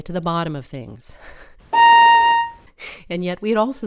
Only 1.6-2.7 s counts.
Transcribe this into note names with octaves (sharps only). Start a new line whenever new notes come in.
A#5